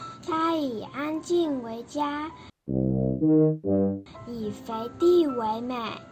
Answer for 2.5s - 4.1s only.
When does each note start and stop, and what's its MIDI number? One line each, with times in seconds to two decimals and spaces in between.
2.68 3.13 36
3.21 3.48 51
3.65 3.91 43